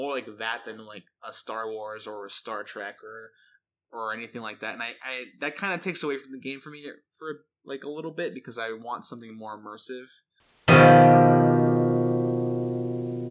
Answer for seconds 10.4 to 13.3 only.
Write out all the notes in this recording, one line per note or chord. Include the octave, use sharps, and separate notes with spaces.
B2 D#3 F3 G4 D#5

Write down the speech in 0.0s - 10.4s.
more like that than like a Star Wars or a Star Trek or or anything like that. And I, I that kind of takes away from the game for me for like a little bit because I want something more immersive